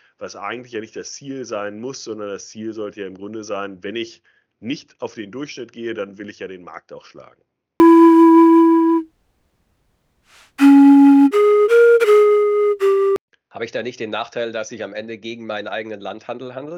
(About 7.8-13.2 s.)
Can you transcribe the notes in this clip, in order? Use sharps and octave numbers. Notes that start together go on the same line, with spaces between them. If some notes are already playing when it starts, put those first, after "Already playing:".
Already playing: E4
C#4
G#4
A#4
A#4
G#4
G4